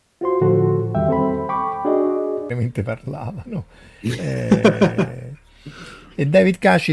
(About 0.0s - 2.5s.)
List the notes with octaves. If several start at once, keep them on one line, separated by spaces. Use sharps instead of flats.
F4 F#4 C5 C6
A2 D3 F3 F#4 A4
E2 D#3 G3 E5 G5
C4 A4 C5 B5
G5 B5 C#6 D6
D4 F#4 G#4 D5 D#5